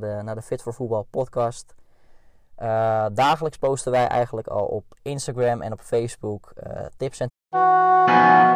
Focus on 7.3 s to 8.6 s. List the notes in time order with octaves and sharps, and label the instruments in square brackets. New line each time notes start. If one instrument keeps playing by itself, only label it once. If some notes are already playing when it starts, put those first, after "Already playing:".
[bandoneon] E3 F#4 [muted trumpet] F#5
[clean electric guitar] F3 B3 D#4 [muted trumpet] G#5